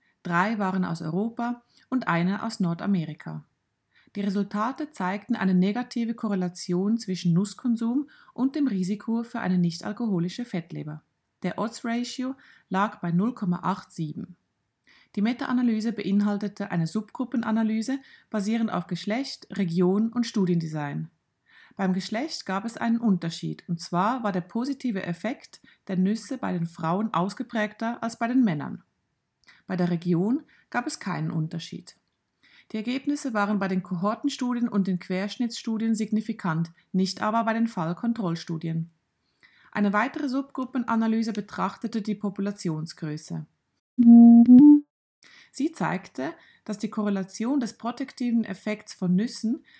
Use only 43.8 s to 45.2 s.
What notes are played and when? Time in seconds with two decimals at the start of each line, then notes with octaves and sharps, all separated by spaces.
43.99 B3
44.04 A#3
44.47 B3
44.60 D4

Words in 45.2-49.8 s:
Sie zeigte, dass die Korrelation des protektiven Effekts von Nüssen